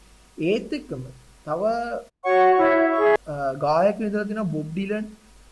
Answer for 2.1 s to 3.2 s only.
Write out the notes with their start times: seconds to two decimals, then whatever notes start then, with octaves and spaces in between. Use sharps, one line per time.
2.23 F#4 C#5 F#5 C#6
2.57 E4 C#5 E5
2.92 G#4 E5 C#6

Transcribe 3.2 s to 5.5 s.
ගායක විතර තියෙනවා බොබ් ඩිලන්